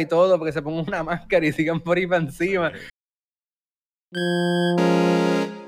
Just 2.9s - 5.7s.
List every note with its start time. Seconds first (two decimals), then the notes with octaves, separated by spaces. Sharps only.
4.15 F3 G6 G#6
4.78 G#3 C#4 A#4